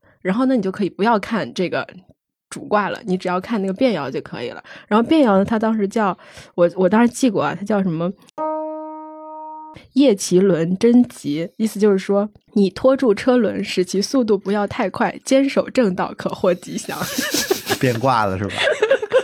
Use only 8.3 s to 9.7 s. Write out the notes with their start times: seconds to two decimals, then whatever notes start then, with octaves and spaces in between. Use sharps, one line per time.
8.38 D#4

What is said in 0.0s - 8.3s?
然后呢，你就可以不要看这个。主卦了，你只要看那个变爻就可以了。然后变爻呢，它当时叫我我当时记过啊，它叫什么